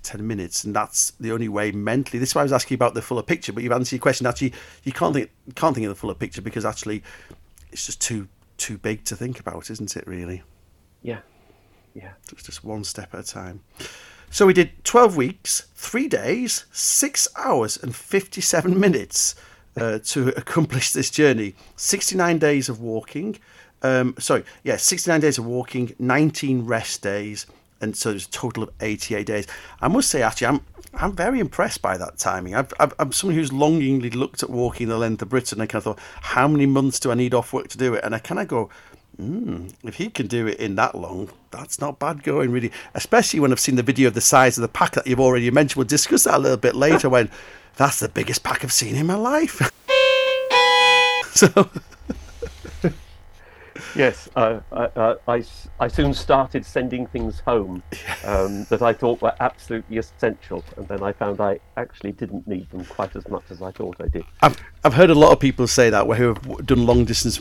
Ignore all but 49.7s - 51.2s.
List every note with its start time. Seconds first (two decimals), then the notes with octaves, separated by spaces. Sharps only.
49.89 C5 C#5
50.50 B4 G#5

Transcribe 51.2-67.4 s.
so yes, uh, I, I, I, soon started sending things home um, that I thought were absolutely essential, and then I found I actually didn't need them quite as much as I thought I did. I've, I've heard a lot of people say that where who have done long distance